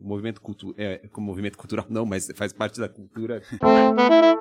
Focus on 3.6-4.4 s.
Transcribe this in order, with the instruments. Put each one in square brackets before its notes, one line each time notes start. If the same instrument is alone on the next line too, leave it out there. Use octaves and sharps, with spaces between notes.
[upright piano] A3 [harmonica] C4
[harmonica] B3
E4
E4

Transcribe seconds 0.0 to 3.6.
movimento cultural, é, como movimento cultural não, mas faz parte da cultura